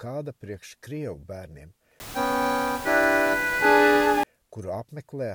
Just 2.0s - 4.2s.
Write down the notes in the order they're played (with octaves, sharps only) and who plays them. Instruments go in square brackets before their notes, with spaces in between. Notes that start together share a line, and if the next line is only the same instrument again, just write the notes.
[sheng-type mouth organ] B3 C#4 G5
[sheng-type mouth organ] D4 E4 G4 [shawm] B4
[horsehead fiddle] D4 G#4 [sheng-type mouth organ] A5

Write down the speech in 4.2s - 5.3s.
kuru apmeklē